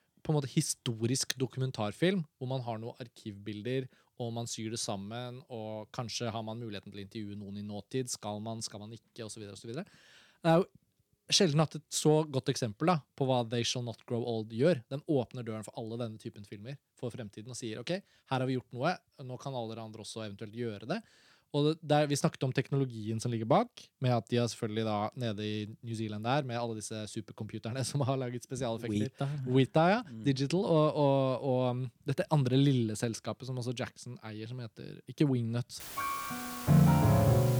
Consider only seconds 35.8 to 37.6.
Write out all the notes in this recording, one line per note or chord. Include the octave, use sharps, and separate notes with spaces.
C#6 D6 F6 G6 D7
B3
F2 D3 F3 A3 C4
G5 A#5 B5 F6
C#2 A2 F3
B2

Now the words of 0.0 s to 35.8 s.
på en måte historisk dokumentarfilm, hvor man har noen arkivbilder, og man syr det sammen, og kanskje har man muligheten til å intervjue noen i nåtid. Skal man, skal man ikke, og så videre Det er jo sjelden hatt et så godt eksempel da, på hva They Shall Not Grow Old gjør. Den åpner døren for alle denne typen filmer for fremtiden og sier ok, her har vi gjort noe, nå kan alle dere andre også eventuelt gjøre det. Og der, Vi snakket om teknologien som ligger bak, med at de er selvfølgelig da nede i New Zealand der med alle disse supercomputerne som har laget spesialeffekter. Weta. Weta, ja. Digital. Og, og, og dette andre lille selskapet som også Jackson eier, som heter Ikke Wingnuts,